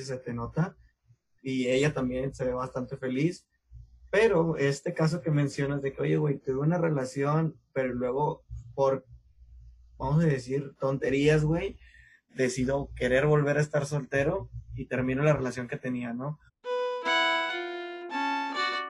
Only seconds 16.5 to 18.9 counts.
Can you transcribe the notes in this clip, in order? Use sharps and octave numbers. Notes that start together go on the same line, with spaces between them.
B4
E4 F#5
F4
C#4 A5
F#4 D5